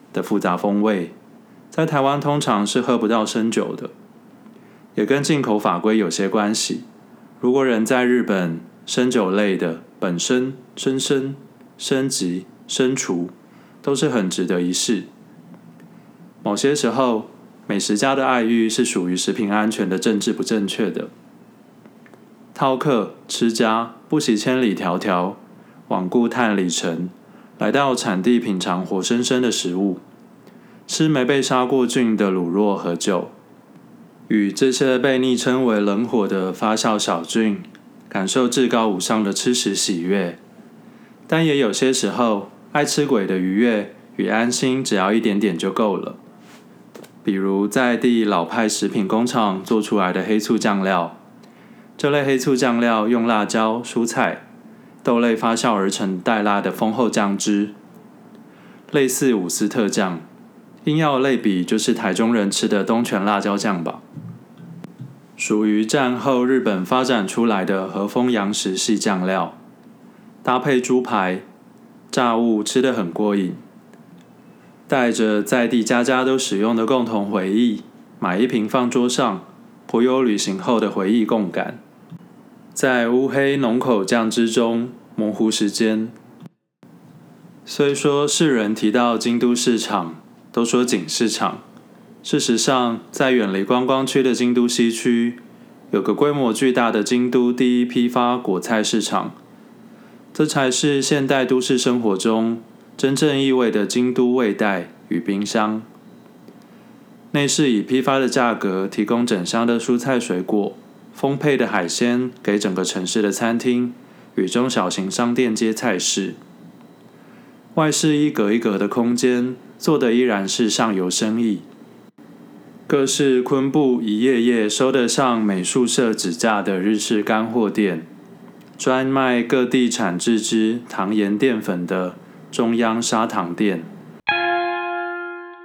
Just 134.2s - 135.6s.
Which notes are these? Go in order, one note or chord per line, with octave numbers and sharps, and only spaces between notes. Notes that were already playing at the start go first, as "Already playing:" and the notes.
F4 G#5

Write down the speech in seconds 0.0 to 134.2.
的复杂风味。在台湾通常是喝不到生酒的，也跟进口法规有些关系。如果人在日本，生酒类的本身、生生、生级、生厨都是很值得一试。某些时候，美食家的爱欲是属于食品安全的政治不正确的。饕客、吃家不惜千里迢迢，罔顾碳里程，来到产地品尝活生生的食物。吃没被杀过菌的卤肉和酒，与这些被昵称为“冷火”的发酵小菌，感受至高无上的吃食喜悦。但也有些时候，爱吃鬼的愉悦与安心，只要一点点就够了。比如在地老派食品工厂做出来的黑醋酱料，这类黑醋酱料用辣椒、蔬菜、豆类发酵而成带辣的丰厚酱汁，类似伍斯特酱。硬要类比，就是台中人吃的东泉辣椒酱吧，属于战后日本发展出来的和风洋食系酱料，搭配猪排、炸物，吃得很过瘾。带着在地家家都使用的共同回忆，买一瓶放桌上，颇有旅行后的回忆共感。在乌黑浓口酱汁中模糊时间。虽说世人提到京都市场，都说锦市场，事实上，在远离观光区的京都西区，有个规模巨大的京都第一批发果菜市场，这才是现代都市生活中真正意味的京都味带与冰箱。内是以批发的价格提供整箱的蔬菜水果、丰沛的海鲜给整个城市的餐厅与中小型商店街菜市。外是一格一格的空间，做的依然是上游生意。各式昆布一页页收得上美术社指价的日式干货店，专卖各地产自之糖盐淀粉的中央砂糖店，